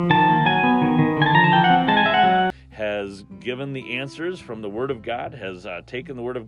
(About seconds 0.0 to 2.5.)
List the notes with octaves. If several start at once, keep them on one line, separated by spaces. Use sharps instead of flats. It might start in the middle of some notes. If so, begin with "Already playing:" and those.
Already playing: F3
D#3 A5
A#3
F#3 G#5
B3
D#3
D#3
D3 G#5
A5
F3 A#5
A5
E3 G5
F#5
C4
G#3 A5
G#5
G#3 E5
F#5
F#3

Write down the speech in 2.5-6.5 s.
has given the answers from the Word of God, has uh, taken the Word of